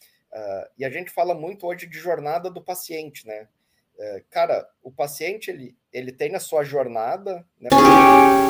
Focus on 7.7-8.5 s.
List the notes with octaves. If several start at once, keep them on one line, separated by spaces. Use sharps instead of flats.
C#4
G#4
G4
C#5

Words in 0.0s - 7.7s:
Uh, e a gente fala muito hoje de jornada do paciente, né? Uh, cara, o paciente ele, ele tem a sua jornada, né?